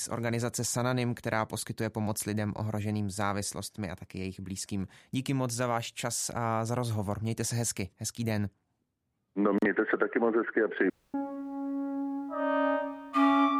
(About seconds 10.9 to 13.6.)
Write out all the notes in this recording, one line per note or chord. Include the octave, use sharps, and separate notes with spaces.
C#4
D#4 D5
C#4 E5 C#6 D6